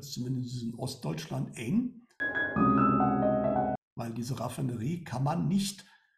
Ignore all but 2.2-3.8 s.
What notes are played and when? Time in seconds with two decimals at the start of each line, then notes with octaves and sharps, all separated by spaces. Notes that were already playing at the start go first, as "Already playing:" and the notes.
Already playing: G#6
2.35 G#6
2.56 C#2 C3 F#3 D#6
2.78 E6
3.00 F#5
3.22 D#5
3.44 E5
3.56 F#5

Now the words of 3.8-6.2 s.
weil diese Raffinerie kann man nicht